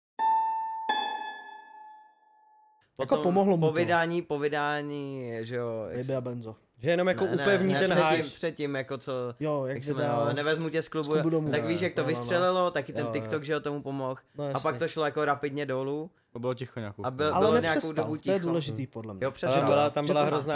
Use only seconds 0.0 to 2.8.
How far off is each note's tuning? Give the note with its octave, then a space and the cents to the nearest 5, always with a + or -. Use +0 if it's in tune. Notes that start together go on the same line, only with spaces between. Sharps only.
A5 +20
A5 -40